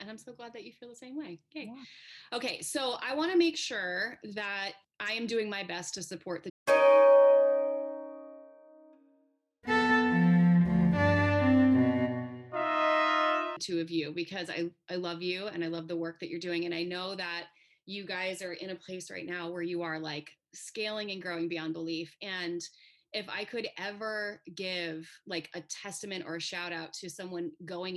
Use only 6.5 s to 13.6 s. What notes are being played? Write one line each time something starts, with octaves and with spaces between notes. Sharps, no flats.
C#4 D#4 A#4 D#5
B3 A4
F3
D2 F3
G2 D4
C4
B2
D#4 F4 D#5 E5